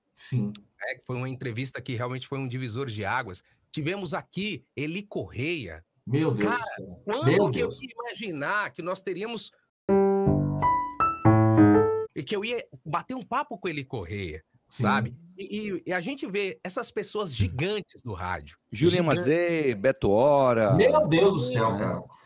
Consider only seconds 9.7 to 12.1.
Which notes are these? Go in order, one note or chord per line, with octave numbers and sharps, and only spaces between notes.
G3
G1
B5
E6
A2
G#2
A4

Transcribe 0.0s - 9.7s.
Sim. É, foi uma entrevista que realmente foi um divisor de águas. Tivemos aqui Eli Correia. Meu Deus. Cara, quando Meu que Deus. eu ia imaginar que nós teríamos,